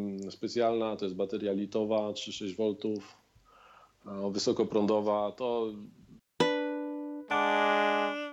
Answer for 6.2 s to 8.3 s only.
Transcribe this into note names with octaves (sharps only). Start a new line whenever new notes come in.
D4 B4
G#3 D4 F#5 A5 D6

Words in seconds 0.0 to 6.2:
specjalna, to jest bateria litowa 3,6 V, wysokoprądowa. To